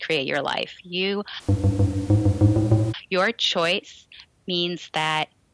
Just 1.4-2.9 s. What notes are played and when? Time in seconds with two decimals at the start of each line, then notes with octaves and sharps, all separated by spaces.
1.49 G2
1.64 G2
1.79 G2
2.10 G#2
2.25 G2
2.41 G#2
2.56 A2
2.72 A2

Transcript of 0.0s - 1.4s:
create your life. You